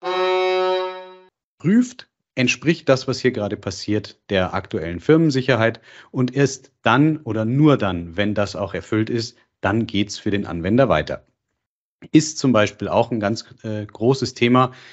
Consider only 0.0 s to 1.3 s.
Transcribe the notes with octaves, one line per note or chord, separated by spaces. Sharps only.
F#3 F#4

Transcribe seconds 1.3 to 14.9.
prüft, entspricht das, was hier gerade passiert, der aktuellen Firmensicherheit und erst dann oder nur dann, wenn das auch erfüllt ist, dann geht's für den Anwender weiter. Ist zum Beispiel auch ein ganz äh, großes Thema,